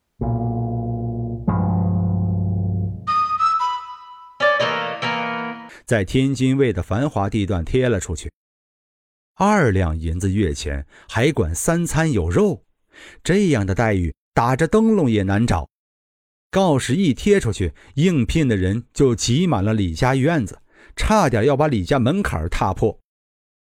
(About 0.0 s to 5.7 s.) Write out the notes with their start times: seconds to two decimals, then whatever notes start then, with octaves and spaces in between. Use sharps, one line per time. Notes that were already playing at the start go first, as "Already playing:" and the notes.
0.21 B1 A#2
1.47 B1 G2 F3 G#3
3.08 D#6
3.39 E6
3.60 B5
4.40 C#4 D5
4.60 E3 A3 A#3 D#5
5.02 E3 A#3 B3 A#4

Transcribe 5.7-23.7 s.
在天津卫的繁华地段贴了出去。二两银子月钱，还管三餐有肉，这样的待遇打着灯笼也难找。告示一贴出去，应聘的人就挤满了李家院子，差点要把李家门槛踏破。